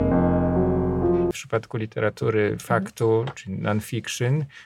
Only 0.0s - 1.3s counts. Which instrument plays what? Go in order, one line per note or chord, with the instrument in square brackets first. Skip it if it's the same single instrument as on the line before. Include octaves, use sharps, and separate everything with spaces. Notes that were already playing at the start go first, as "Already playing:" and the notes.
Already playing: [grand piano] F1 [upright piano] G#3 A#3
[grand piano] F2
F#3
F3